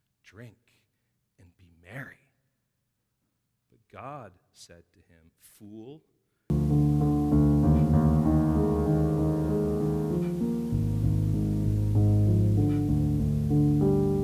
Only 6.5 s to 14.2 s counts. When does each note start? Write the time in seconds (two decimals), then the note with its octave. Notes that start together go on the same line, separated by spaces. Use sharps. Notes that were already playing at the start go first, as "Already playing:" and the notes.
Already playing: D2 F3
6.70 D3
7.01 D3
7.32 D2
7.63 D#2
7.93 D#2
8.25 D#3
8.55 G#3
8.86 D#3
9.18 D#3
9.48 G#3
9.80 D#3
10.10 F3
10.41 A#3
10.71 G#1
11.03 G#1
11.34 G#2
11.65 G#1
11.95 G#2
12.26 F3
12.57 D3
12.88 D2
13.19 D2
13.50 D3
13.81 G3